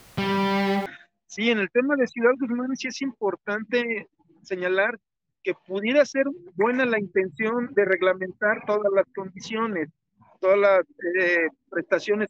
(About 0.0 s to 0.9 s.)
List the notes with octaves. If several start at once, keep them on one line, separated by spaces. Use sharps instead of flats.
G3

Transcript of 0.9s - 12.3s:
Sí, en el tema de Ciudad Guzmán sí es importante señalar que pudiera ser buena la intención de reglamentar todas las condiciones, todas las eh, prestaciones